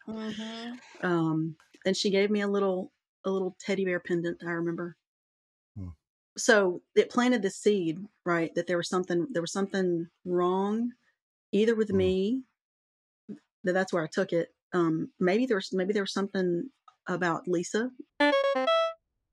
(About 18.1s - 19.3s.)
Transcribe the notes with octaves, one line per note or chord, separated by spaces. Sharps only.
D4
C#5
C#5
C4
E5